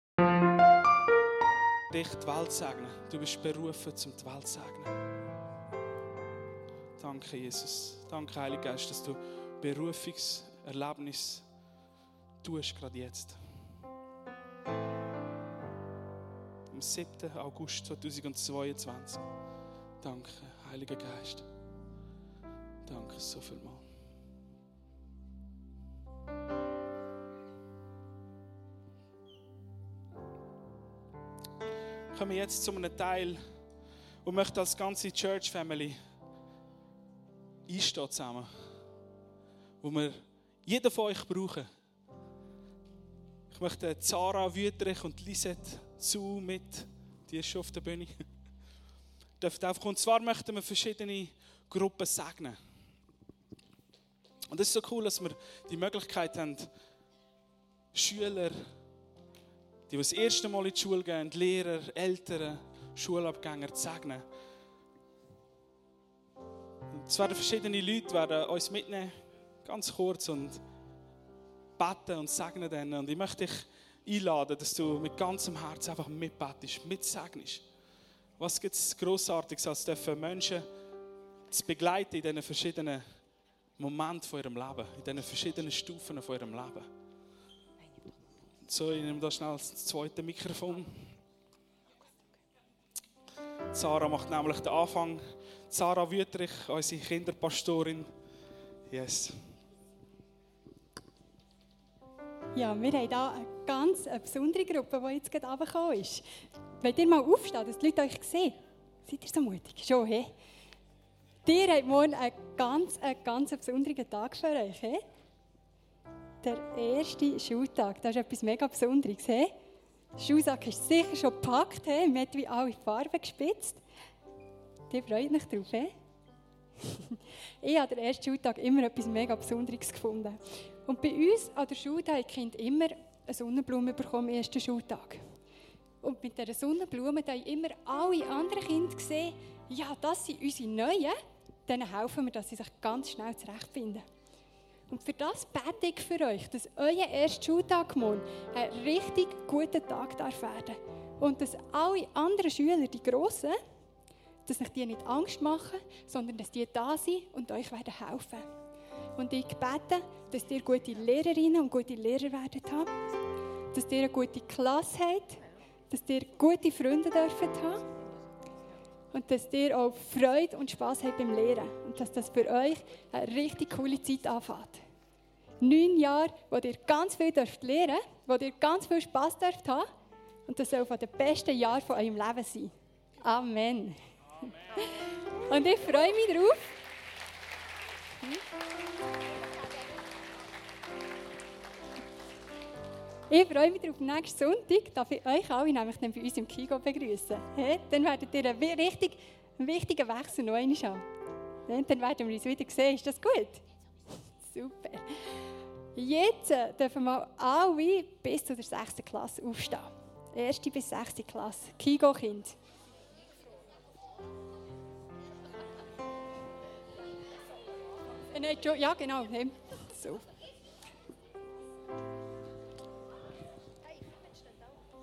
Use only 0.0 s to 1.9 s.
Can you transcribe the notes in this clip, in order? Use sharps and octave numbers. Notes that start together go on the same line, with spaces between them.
F3
F4
F5
D6
A#4
A#5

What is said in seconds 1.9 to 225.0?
dich die Welt segnen. Du bist berufen, zum die Welt zu segnen. Danke, Jesus. Danke, Heiliger Geist, dass du Berufungserlebnis tust, gerade jetzt. Am 7. August 2022. Danke, Heiliger Geist. Danke so viel mal. Kommen wir jetzt zu einem Teil und möchte als ganze Church Family einstehen zusammen, wo wir jeden von euch brauchen. Ich möchte Zara Wüterich und Lisette zu mit, die ist schon auf der Bühne. Dürft einfach, und zwar möchten wir verschiedene Gruppen segnen. Und es ist so cool, dass wir die Möglichkeit haben, Schüler, die das erste Mal in die Schule gehen, Lehrer, Eltern, Schulabgänger zu segnen. Und es werden verschiedene Leute werden uns mitnehmen, ganz kurz, und beten und segnen dann. Und ich möchte dich einladen, dass du mit ganzem Herzen einfach mitbetest, mitsegnest. Was gibt es Grossartiges, als dürfen Menschen zu begleiten in diesen verschiedenen Momenten von ihrem Leben, in diesen verschiedenen Stufen von ihrem Leben? So, ich nehme da schnell das zweite Mikrofon. Sarah macht nämlich den Anfang. Sarah Wüterich, unsere Kinderpastorin. Yes. Ja, wir haben eine ganz eine besondere Gruppe, die jetzt gerade runtergekommen ist. Wollt ihr mal aufstehen, dass die Leute euch sehen? Seid ihr so mutig? Schon, he? Ihr habt morgen einen ganz, einen ganz besonderen Tag für euch, he? Der erste Schultag, das ist etwas mega Besonderes, he? Der Schuhsack ist sicher schon gepackt, he? man hat wie alle Farben gespitzt. Die freut mich drauf. He? ich habe den ersten Schultag immer etwas mega Besonderes gefunden. Und bei uns an der Schule haben die Kinder immer eine Sonnenblume bekommen am ersten Schultag. Und mit dieser Sonnenblume haben immer alle anderen Kinder gesehen, ja, das sind unsere Neuen, denen helfen wir, dass sie sich ganz schnell zurechtfinden. Und für das bete ich für euch, dass euer erster Schultag morgen ein richtig guter Tag darf werden Und dass alle anderen Schüler, die Grossen, dass euch die nicht Angst machen, sondern dass die da sind und euch werden helfen. Und ich bete, dass ihr gute Lehrerinnen und gute Lehrer werden haben, dass ihr eine gute Klasse habt, dass ihr gute Freunde dürfen haben und dass ihr auch Freude und Spaß habt beim Lehren und dass das für euch eine richtig coole Zeit anfängt. Neun Jahre, wo ihr ganz viel dürft lernen, wo ihr ganz viel Spaß dürft haben und das soll von den besten Jahren von eurem Leben sein. Amen. Amen. Und ich freue mich darauf. Ich freue mich darauf, nächsten Sonntag darf ich euch alle nämlich dann bei uns im Kigo begrüßen. Hey, dann werdet ihr einen richtig wichtigen Wechsel noch einmal haben. Dann werden wir uns wieder sehen. Ist das gut? Super. Jetzt äh, dürfen wir alle bis zu der 6. Klasse aufstehen. Erste bis 6. Klasse. Kigo-Kind. Äh, ja, genau. So.